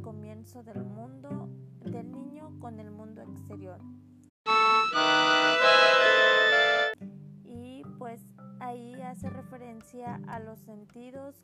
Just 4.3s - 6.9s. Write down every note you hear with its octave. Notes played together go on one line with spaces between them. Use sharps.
A4 C#6 E6
D#3 B4 E5 D6 D#6 F#6
C5 D#5 G#5 E6
A4 A6
D5 F5